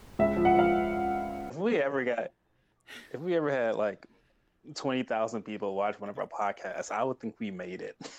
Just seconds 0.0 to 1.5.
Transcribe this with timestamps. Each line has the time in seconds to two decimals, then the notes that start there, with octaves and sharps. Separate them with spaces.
0.19 C#2 E5
0.36 F3
0.45 F#5
0.55 F3 F5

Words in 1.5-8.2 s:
if we ever got, if we ever had like 20,000 people watch one of our podcasts, I would think we made it.